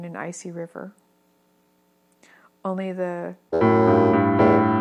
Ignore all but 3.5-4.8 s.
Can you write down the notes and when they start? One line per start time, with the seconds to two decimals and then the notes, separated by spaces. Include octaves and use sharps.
3.52 E2
3.61 F#2 A2
3.87 G2
4.13 G2
4.39 E2 A2